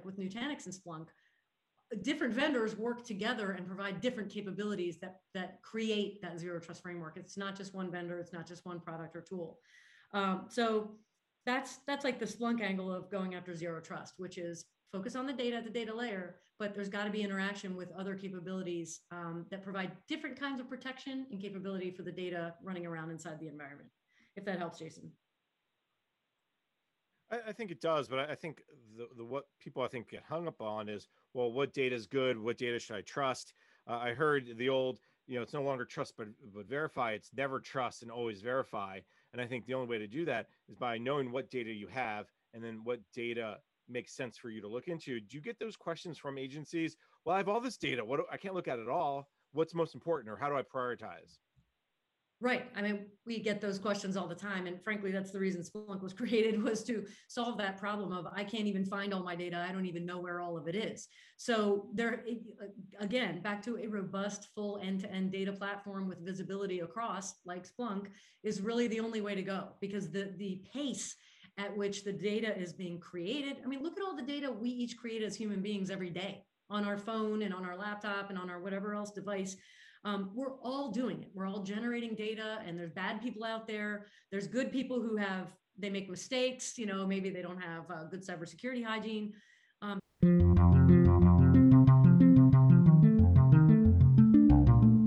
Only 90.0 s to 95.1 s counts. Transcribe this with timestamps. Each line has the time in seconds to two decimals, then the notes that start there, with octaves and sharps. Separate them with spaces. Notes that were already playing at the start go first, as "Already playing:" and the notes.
90.23 F3
90.40 F2
90.57 F2
90.72 C3
90.89 F3
91.05 F2
91.22 F2
91.38 C3
91.54 C4
91.71 C3
91.87 C3
92.04 F3
92.20 C4
92.36 C3
92.53 C3
92.70 F3
92.86 D#3
93.03 A3
93.19 F2
93.36 C3
93.52 D#3
93.69 A3
93.85 F2
94.00 C3
94.18 A3
94.34 D4
94.50 C2
94.67 A#2
94.82 A3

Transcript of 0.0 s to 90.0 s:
with Nutanix and Splunk, different vendors work together and provide different capabilities that that create that zero trust framework. It's not just one vendor, it's not just one product or tool. Um, so that's that's like the Splunk angle of going after zero trust, which is focus on the data at the data layer, but there's got to be interaction with other capabilities um, that provide different kinds of protection and capability for the data running around inside the environment. If that helps, Jason. I, think it does, but I, I think the, the what people I think get hung up on is well, what data is good? What data should I trust? Uh, I heard the old, you know, it's no longer trust but but verify. It's never trust and always verify. And I think the only way to do that is by knowing what data you have and then what data makes sense for you to look into. Do you get those questions from agencies? Well, I have all this data. What do, I can't look at it all. What's most important, or how do I prioritize? Right. I mean, we get those questions all the time. And frankly, that's the reason Splunk was created was to solve that problem of I can't even find all my data. I don't even know where all of it is. So there, again, back to a robust, full end-to-end data platform with visibility across like Splunk is really the only way to go because the, the pace at which the data is being created. I mean, look at all the data we each create as human beings every day on our phone and on our laptop and on our whatever else device um, we're all doing it. We're all generating data, and there's bad people out there. There's good people who have they make mistakes. You know, maybe they don't have uh, good cybersecurity hygiene um,